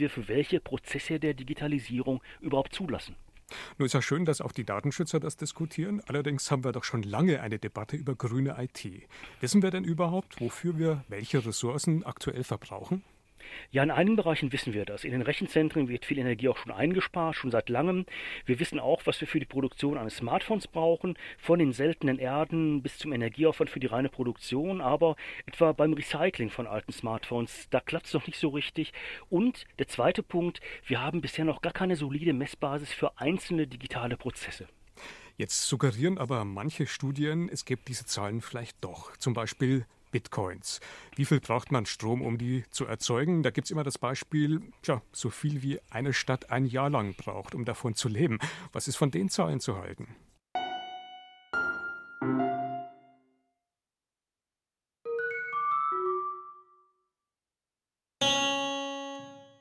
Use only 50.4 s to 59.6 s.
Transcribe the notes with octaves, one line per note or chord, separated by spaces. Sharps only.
F#5
F6
C3
F5
A#4
F#6
C#7
D6
E6
F#4
D6
C#4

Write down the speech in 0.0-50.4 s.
wir für welche Prozesse der Digitalisierung überhaupt zulassen. Nun ist ja schön, dass auch die Datenschützer das diskutieren. Allerdings haben wir doch schon lange eine Debatte über grüne IT. Wissen wir denn überhaupt, wofür wir welche Ressourcen aktuell verbrauchen? Ja, in einigen Bereichen wissen wir das. In den Rechenzentren wird viel Energie auch schon eingespart, schon seit langem. Wir wissen auch, was wir für die Produktion eines Smartphones brauchen, von den seltenen Erden bis zum Energieaufwand für die reine Produktion. Aber etwa beim Recycling von alten Smartphones, da klappt es noch nicht so richtig. Und der zweite Punkt, wir haben bisher noch gar keine solide Messbasis für einzelne digitale Prozesse. Jetzt suggerieren aber manche Studien, es gibt diese Zahlen vielleicht doch. Zum Beispiel Bitcoins. Wie viel braucht man Strom, um die zu erzeugen? Da gibt es immer das Beispiel, tja, so viel wie eine Stadt ein Jahr lang braucht, um davon zu leben. Was ist von den Zahlen zu halten?